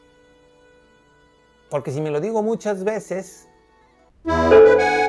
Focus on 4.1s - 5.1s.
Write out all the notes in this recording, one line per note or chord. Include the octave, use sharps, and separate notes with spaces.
E2 E4
D4 A4 C5
B4
F#5 G#5